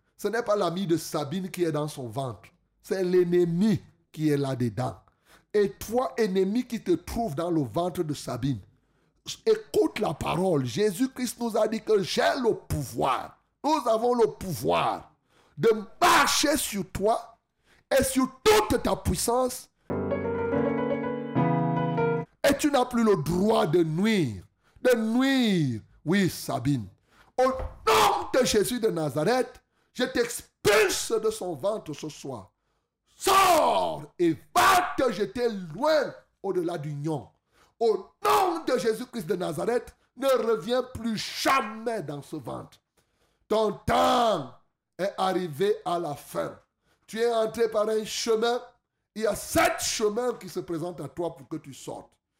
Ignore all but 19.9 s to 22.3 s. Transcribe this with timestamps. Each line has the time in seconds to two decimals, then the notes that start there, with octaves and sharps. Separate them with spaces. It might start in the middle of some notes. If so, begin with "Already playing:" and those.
Already playing: F#2 D3 G3 B3
20.11 C#5
20.24 A#4
20.34 B4
20.38 A#4
20.52 D3 A#3 C#4 B4
20.65 C#5
20.78 B4
20.90 C#5
21.03 B4
21.35 C#3 E3 B3
21.76 B4
21.97 A#4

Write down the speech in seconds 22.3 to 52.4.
et tu n'as plus le droit de nuire. De nuire. Oui, Sabine. Au nom de Jésus de Nazareth, je t'expulse de son ventre ce soir. Sors et va te jeter loin au-delà du lion. Au nom de Jésus-Christ de Nazareth, ne reviens plus jamais dans ce ventre. Ton temps est arrivé à la fin. Tu es entré par un chemin. Il y a sept chemins qui se présentent à toi pour que tu sortes.